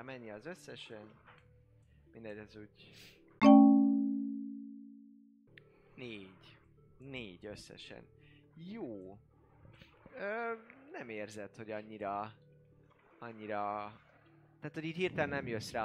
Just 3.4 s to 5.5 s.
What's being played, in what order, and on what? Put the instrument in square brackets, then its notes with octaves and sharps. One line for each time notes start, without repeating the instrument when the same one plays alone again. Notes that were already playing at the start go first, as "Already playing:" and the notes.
[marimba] A3 C#4 D5 G5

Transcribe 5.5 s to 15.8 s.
Négy. négy összesen. Jó. Ö, nem érzed, hogy annyira... Annyira... Tehát, hogy itt hirtelen nem jössz rá.